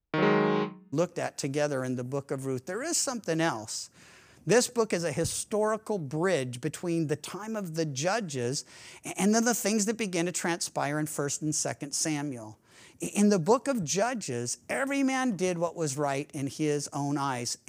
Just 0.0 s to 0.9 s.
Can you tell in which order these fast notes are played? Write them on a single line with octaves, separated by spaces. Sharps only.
D#3 F#3 G#3